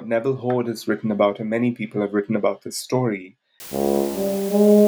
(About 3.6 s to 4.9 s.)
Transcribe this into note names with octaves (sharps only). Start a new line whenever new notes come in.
C#2
G3
G#3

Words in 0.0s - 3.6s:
Neville Hoad has written about him. Many people have written about this story,